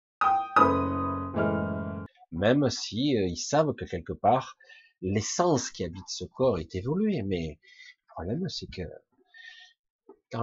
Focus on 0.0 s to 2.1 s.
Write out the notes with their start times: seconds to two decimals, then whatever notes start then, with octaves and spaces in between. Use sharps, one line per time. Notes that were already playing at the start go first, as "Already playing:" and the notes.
0.21 G5 D#6
0.56 F#1 A3 C#4 B4 B5 D#6
1.34 F#1 A2 E3 G#3 F6